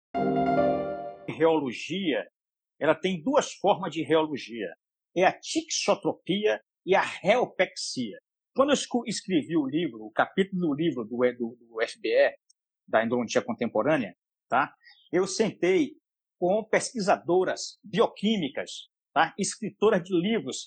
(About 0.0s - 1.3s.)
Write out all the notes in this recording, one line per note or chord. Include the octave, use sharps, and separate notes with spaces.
D#3 G3 C4 F5
F5
F5
D5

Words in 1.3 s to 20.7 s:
reologia, ela tem duas formas de reologia. É a tixotropia e a reopexia. Quando eu escrevi o livro, o capítulo do livro do, do, do FBE, da endodontia contemporânea, tá? eu sentei com pesquisadoras bioquímicas, tá? escritoras de livros,